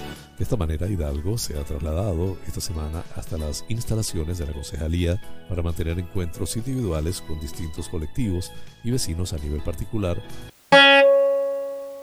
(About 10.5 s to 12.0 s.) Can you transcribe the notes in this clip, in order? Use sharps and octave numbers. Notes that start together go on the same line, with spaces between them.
C#4